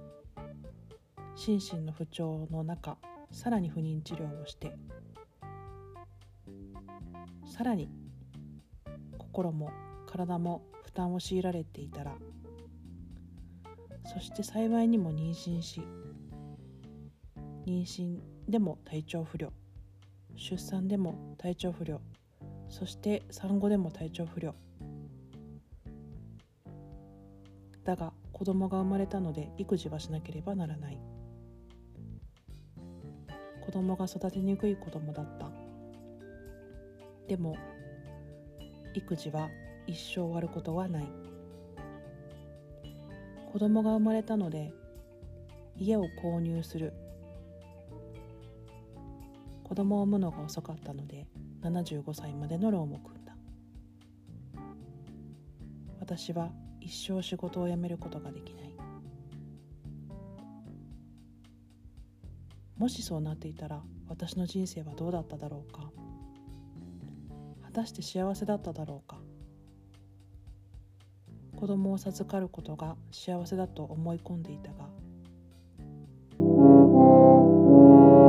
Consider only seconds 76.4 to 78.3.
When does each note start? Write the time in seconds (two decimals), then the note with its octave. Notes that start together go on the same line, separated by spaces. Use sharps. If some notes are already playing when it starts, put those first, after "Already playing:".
Already playing: G2 E3
76.57 C#3 C#4
76.93 C3 C4
77.66 C#3 C#4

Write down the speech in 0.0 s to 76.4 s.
心身の不調の中さらに不妊治療をしてさらに心も体も負担を強いられていたらそして幸いにも妊娠し妊娠でも体調不良出産でも体調不良そして産後でも体調不良。だが子供が生まれたので育児はしなければならない。供が育てにくい子供だった。でも育児は一生終わることはない。子供が生まれたので家を購入する。子供を産むのが遅かったので 75歳までのローンを組んだ。私は一生仕事を辞めることができない。もしそうなっていたら私の人生はどうだっただろうか？果たして幸せだっただろうか？子供を授かることが幸せだと思い込んでいたが